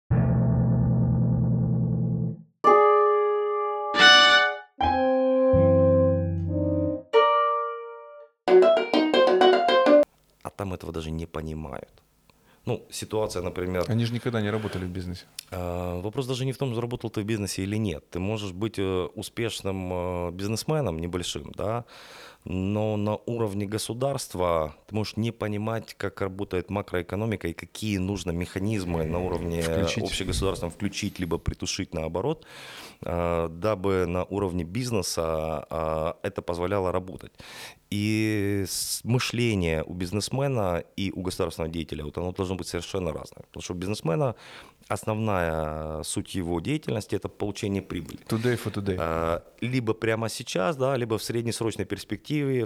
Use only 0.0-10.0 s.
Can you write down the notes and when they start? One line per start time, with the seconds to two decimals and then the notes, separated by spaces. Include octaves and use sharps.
0.11 B2 E3 F3 A3
2.64 G#4 D5
3.95 D5 F#5
4.81 C4 G5 G#5
5.53 F#2 E3
6.47 C4 D4 D#4
7.13 A#4 D5
8.48 F#3
8.62 E5
8.77 A#4
8.94 D#4
9.14 C5
9.27 F#3
9.41 F#4
9.53 F5
9.68 C5
9.86 D4